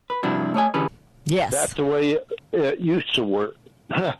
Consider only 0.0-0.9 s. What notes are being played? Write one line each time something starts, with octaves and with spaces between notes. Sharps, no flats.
B4
G2 C3 F3 D4 E4 F#4
A3 C#5 D#5 G#5
D3 E3 C#4 G4 G#4 B4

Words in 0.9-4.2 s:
yes. That's the way it, it used to work.